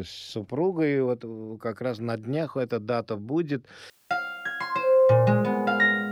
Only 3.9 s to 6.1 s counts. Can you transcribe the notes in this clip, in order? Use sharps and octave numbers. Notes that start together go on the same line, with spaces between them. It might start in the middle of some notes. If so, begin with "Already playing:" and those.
F5
G#6
C6
C5
A#2
G#3
B3
F5
A#6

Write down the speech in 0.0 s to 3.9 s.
с супругой. Вот как раз на днях эта дата будет